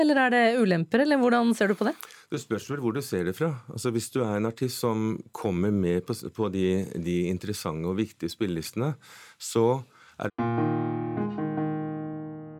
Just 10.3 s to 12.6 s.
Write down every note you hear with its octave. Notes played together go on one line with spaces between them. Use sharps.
A#2
D#3
G#3
D#3
D#3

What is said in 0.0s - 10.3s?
Eller er det ulemper, eller hvordan ser du på det? Det spørs vel hvor du ser det fra. Altså Hvis du er en artist som kommer med på, på de, de, interessante og viktige spillelistene, så er